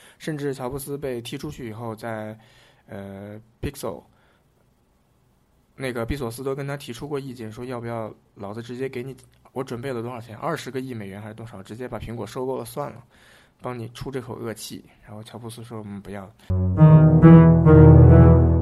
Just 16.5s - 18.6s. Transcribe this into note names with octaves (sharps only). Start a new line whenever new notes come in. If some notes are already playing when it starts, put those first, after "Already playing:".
Already playing: F#2
E2 B2 D#3
E3
E2 B2 D#3
E3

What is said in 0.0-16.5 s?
甚至乔布斯被踢出去以后，在 呃 Pixel 那个毕索斯都跟他提出过意见，说要不要老子直接给你。我准备了多少钱？二十个亿美元还是多少？直接把苹果收购了算了，帮你出这口恶气。然后乔布斯说：“我们不要，